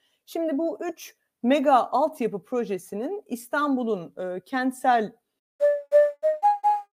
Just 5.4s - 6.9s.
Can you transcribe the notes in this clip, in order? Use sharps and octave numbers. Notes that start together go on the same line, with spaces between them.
D5
D5
D#5
G#5
G#5